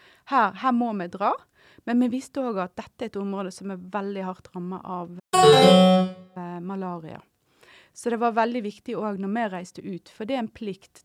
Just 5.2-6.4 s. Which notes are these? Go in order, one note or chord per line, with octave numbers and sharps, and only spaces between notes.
F#4
D3
C4
F#3